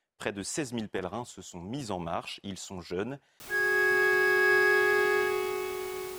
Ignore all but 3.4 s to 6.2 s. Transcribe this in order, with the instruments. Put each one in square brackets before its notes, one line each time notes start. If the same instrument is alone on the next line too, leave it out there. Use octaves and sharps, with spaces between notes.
[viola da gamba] F#4 G#4 [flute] G#6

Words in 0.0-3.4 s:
Près de 16 000 pèlerins se sont mis en marche. Ils sont jeunes,